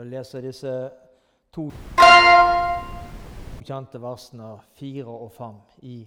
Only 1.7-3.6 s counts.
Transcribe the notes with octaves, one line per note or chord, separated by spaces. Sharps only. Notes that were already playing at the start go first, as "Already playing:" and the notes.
F4 A#4 F5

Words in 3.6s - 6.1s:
kjente versene 4 og 5 i